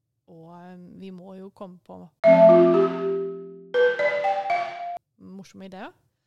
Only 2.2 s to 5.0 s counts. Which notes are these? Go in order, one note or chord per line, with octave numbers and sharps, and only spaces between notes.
F3 A3 C4 E5
F4
G4
B4
D5
G5
F5